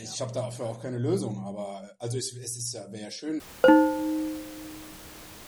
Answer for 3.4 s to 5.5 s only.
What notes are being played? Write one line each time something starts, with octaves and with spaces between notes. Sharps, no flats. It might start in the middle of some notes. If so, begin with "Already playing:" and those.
D#4 C5